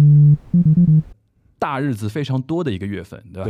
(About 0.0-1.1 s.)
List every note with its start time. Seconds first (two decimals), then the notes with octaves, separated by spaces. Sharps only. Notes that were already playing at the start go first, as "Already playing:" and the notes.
Already playing: D3
0.54 F3
0.65 D#3
0.77 F3
0.87 D#3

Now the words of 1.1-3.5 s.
大日子非常多的一个月份，对吧？